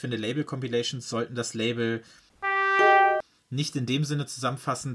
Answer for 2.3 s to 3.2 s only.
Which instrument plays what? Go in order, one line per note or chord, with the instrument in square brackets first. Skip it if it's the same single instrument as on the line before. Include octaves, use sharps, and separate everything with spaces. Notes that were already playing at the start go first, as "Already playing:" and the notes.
[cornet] G4
[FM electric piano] F#4 G#4 D#5 [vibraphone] G5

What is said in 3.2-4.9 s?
nicht in dem Sinne zusammenfassen,